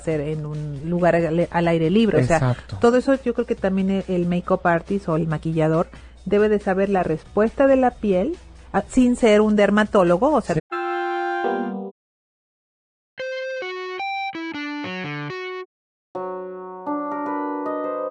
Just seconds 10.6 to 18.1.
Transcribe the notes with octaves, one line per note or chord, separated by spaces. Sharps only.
F4 G5 E6
G3 A#3 B3
C5
F#4
G5
E4
D4
F#3
D3
F#4
F#3
D4
A#4
B4
D#5
C5